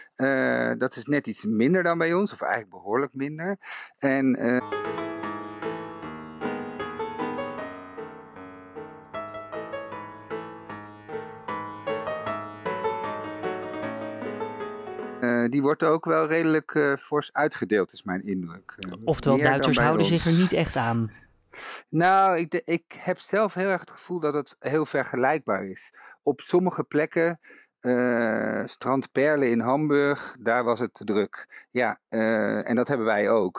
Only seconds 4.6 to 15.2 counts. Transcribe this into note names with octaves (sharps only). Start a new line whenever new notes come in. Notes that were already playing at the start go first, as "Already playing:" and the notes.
Already playing: G#2 A4
G#4
E3 A3
E4
G#2
E3 A3
D#2
D#3 G#3 B3
D#2 G#4
A4
D#3 G#3 B3 B4
C#5
F#2 D#5
D#3 A3
F#2
D#3 A3
G#2 E5
E5
E3 A3 D#5
C#5
G#2 B4
E3 A3
G#2
D#3 A3
G#2 B4
D#3 A3 C#5
D#5
G#2 E5
F#3 A3 B4
A4
G#2 D#4
D#4
F#3 A3 F#4
D#4
D#4
A2 C#4
D#4
G#3 B3
A4
A2 G#4
F#4
G#3 B3